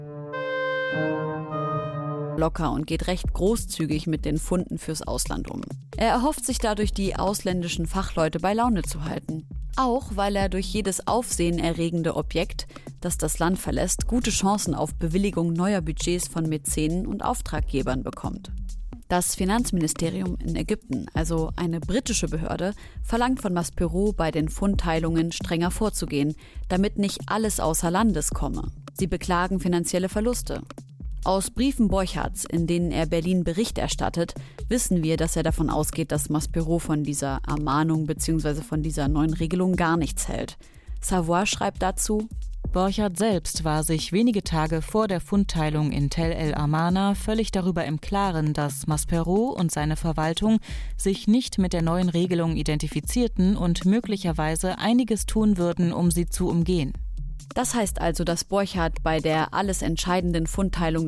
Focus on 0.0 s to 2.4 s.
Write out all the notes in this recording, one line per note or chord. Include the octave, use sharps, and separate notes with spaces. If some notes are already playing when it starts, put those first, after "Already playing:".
Already playing: D3
C5
D#3
D3 D#5
D3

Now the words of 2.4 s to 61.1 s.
locker und geht recht großzügig mit den Funden fürs Ausland um. Er erhofft sich dadurch, die ausländischen Fachleute bei Laune zu halten. Auch weil er durch jedes aufsehenerregende Objekt, das das Land verlässt, gute Chancen auf Bewilligung neuer Budgets von Mäzenen und Auftraggebern bekommt. Das Finanzministerium in Ägypten, also eine britische Behörde, verlangt von Maspero bei den Fundteilungen strenger vorzugehen, damit nicht alles außer Landes komme. Sie beklagen finanzielle Verluste. Aus Briefen Borchards, in denen er Berlin Bericht erstattet, wissen wir, dass er davon ausgeht, dass Maspero von dieser Ermahnung bzw. von dieser neuen Regelung gar nichts hält. Savoy schreibt dazu, Borchardt selbst war sich wenige Tage vor der Fundteilung in Tel El Amana völlig darüber im Klaren, dass Maspero und seine Verwaltung sich nicht mit der neuen Regelung identifizierten und möglicherweise einiges tun würden, um sie zu umgehen. Das heißt also, dass Borchardt bei der alles entscheidenden Fundteilung